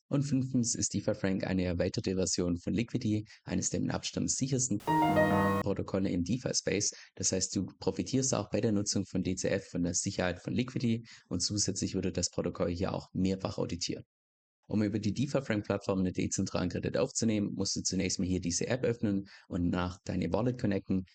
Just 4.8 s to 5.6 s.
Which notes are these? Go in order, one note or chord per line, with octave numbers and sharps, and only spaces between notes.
D#3 A#5
F5
G2
D#5
G2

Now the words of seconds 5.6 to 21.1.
Protokolle in DeFi Space. Das heißt, du profitierst auch bei der Nutzung von DCF von der Sicherheit von Liquidity und zusätzlich wurde das Protokoll hier auch mehrfach auditiert. Um über die DeFi-Frank-Plattform einen dezentralen Kredit aufzunehmen, musst du zunächst mal hier diese App öffnen und nach deine Wallet connecten.